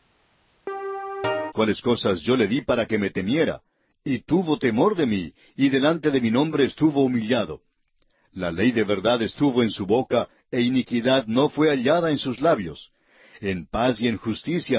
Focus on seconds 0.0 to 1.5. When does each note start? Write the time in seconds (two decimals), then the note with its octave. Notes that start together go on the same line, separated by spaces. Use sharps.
0.67 G4
1.24 D#4 A#4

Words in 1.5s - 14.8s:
cuales cosas yo le di para que me temiera, y tuvo temor de mí, y delante de mi nombre estuvo humillado. La ley de verdad estuvo en su boca, e iniquidad no fue hallada en sus labios. En paz y en justicia